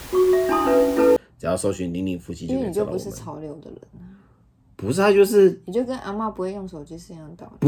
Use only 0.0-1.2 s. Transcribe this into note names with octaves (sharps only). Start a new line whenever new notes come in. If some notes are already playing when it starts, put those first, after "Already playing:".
F#4 C#6
E5
D4 E4 A5 C6 D#6
C#4 D#4 B4 E5
C#4 E4 A4 B4 A5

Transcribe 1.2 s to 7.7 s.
只要搜寻“零零夫妻”就因为你就。不是潮流的人啊，不是他就是你就跟阿妈不会用手机是一样的道理。